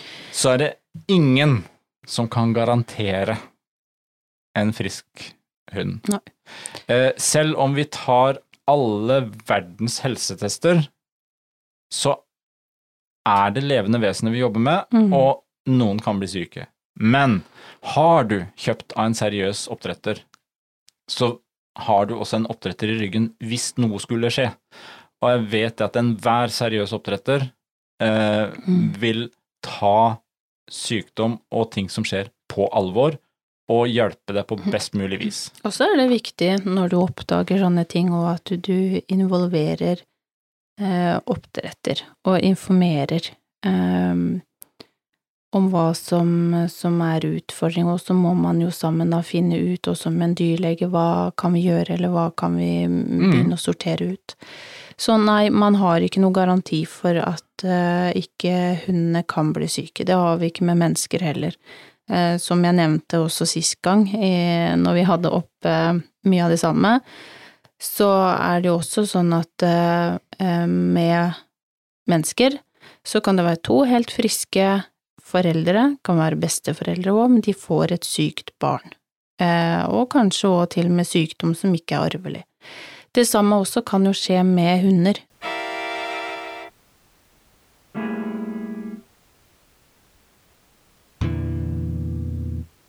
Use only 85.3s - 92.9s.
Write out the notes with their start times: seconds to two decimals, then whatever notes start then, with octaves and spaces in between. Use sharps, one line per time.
85.42 E4 G4 A#4 D5 E5 F5
87.95 G3 A3 A#3 E4 G4 G#4
91.21 E2 A#2 D3 E3